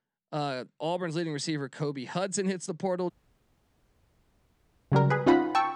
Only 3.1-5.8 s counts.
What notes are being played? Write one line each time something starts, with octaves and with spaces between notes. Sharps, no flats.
C#3 F#3 G3 A#4
G#4 B4
C#4 D#4 F4 F#5 B5
G5 A5 C#6 E6